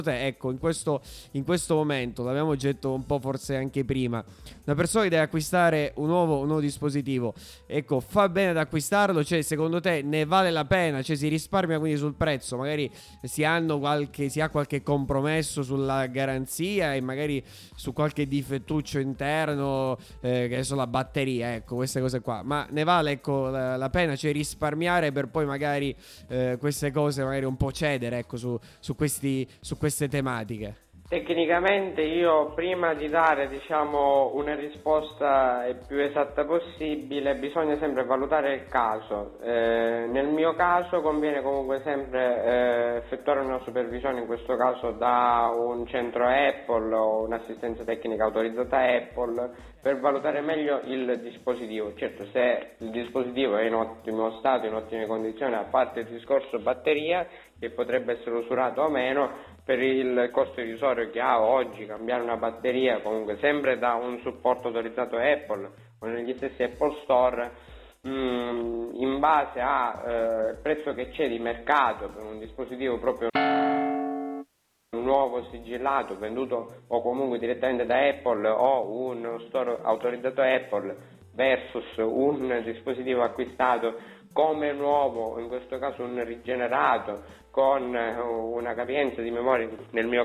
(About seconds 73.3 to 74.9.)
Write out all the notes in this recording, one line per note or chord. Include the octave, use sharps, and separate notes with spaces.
C#4 A4 D#5 F5 F#5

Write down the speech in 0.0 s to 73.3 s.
te ecco in questo, in questo momento, l'abbiamo detto un po' forse anche prima, una persona che deve acquistare un nuovo, un nuovo dispositivo, ecco fa bene ad acquistarlo, cioè secondo te ne vale la pena, cioè si risparmia quindi sul prezzo, magari si, qualche, si ha qualche compromesso sulla garanzia e magari su qualche difettuccio interno, eh, che so la batteria, ecco, queste cose qua. Ma ne vale ecco, la, la pena, cioè risparmiare per poi magari eh, queste cose magari un po' cedere ecco, su, su, questi, su queste tematiche. Tecnicamente io prima di dare diciamo, una risposta più esatta possibile bisogna sempre valutare il caso. Eh, nel mio caso conviene comunque sempre eh, effettuare una supervisione, in questo caso da un centro Apple o un'assistenza tecnica autorizzata Apple per valutare meglio il dispositivo. Certo se il dispositivo è in ottimo stato, in ottime condizioni, a parte il discorso batteria che potrebbe essere usurato o meno, per il costo irrisorio che ha oggi cambiare una batteria comunque sempre da un supporto autorizzato Apple o negli stessi Apple Store mh, mm, in base al eh, prezzo che c'è di mercato per un dispositivo proprio